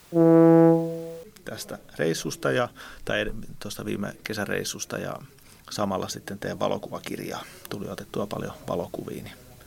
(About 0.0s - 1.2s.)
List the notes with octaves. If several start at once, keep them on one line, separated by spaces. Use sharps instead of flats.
E3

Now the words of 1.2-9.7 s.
tästä reissusta ja, tai tuosta viime kesäreissusta ja samalla sitten teen valokuvakirjaa. Tuli otettua paljon valokuvia, niin